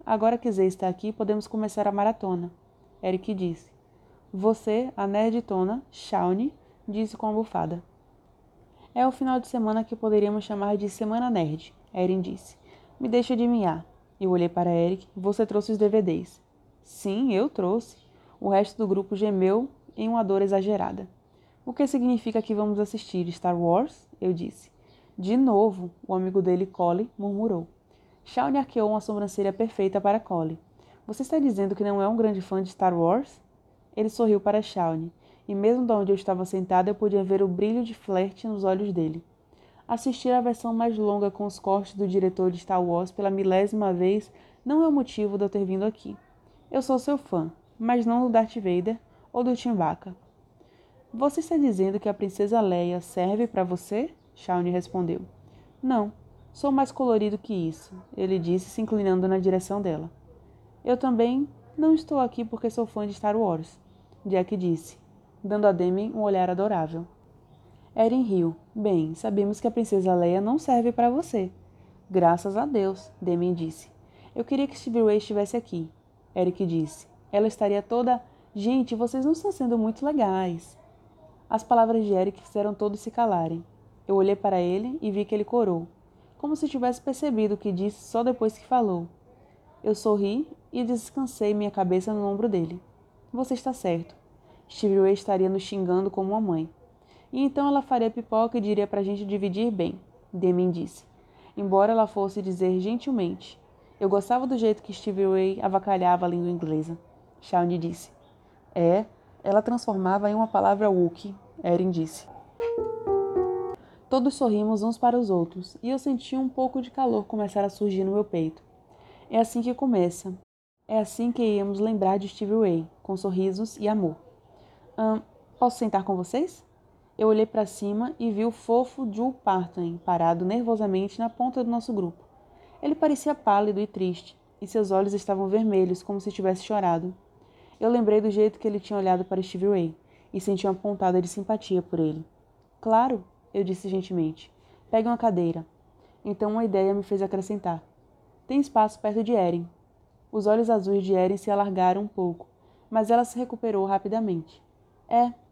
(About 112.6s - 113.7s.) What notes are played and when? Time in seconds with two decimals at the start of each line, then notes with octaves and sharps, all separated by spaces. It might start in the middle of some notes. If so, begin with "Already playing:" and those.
Already playing: A#4
112.78 A4
113.07 G4
113.36 F#4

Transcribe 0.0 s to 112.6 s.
Agora que Zé está aqui, podemos começar a maratona. Eric disse. Você, a nerditona, Shawnee, disse com a bufada. É o final de semana que poderíamos chamar de Semana Nerd, Erin disse. Me deixa de miar. Eu olhei para Eric. Você trouxe os DVDs. Sim, eu trouxe. O resto do grupo gemeu em uma dor exagerada. O que significa que vamos assistir Star Wars? Eu disse. De novo, o amigo dele, Collie, murmurou. Shawnee arqueou uma sobrancelha perfeita para Collie. Você está dizendo que não é um grande fã de Star Wars? Ele sorriu para Shawnee, e mesmo de onde eu estava sentada eu podia ver o brilho de flerte nos olhos dele. Assistir à versão mais longa com os cortes do diretor de Star Wars pela milésima vez não é o motivo de eu ter vindo aqui. Eu sou seu fã, mas não do Darth Vader ou do Chewbacca. Você está dizendo que a princesa Leia serve para você? Shawnee respondeu. Não, sou mais colorido que isso, ele disse, se inclinando na direção dela. Eu também não estou aqui porque sou fã de Star Wars, Jack disse, dando a Demi um olhar adorável. Eren riu. Bem, sabemos que a princesa Leia não serve para você. Graças a Deus, Demi disse. Eu queria que Stevie Ray estivesse aqui. Eric disse. Ela estaria toda. Gente, vocês não estão sendo muito legais. As palavras de Eric fizeram todos se calarem. Eu olhei para ele e vi que ele corou, como se tivesse percebido o que disse só depois que falou. Eu sorri e descansei minha cabeça no ombro dele. Você está certo. Stevie Ray estaria nos xingando como uma mãe. E então ela faria pipoca e diria para a gente dividir bem, Demin disse. Embora ela fosse dizer gentilmente. Eu gostava do jeito que Stevie Ray avacalhava a língua inglesa. Shawnee disse. É, ela transformava em uma palavra Wookie, Erin disse.